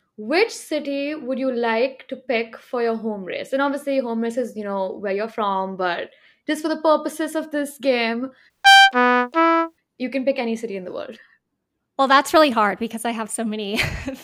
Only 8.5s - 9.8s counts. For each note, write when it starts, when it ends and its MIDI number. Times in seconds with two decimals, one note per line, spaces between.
8.65 8.86 79
8.95 9.22 59
9.36 9.62 64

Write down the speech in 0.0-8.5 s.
Which city would you like to pick for your home race? And obviously, home race is, you know, where you're from, but just for the purposes of this game,